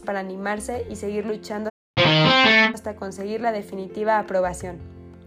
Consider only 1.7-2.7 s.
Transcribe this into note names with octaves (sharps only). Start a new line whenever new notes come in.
F3
D#3
C4
A3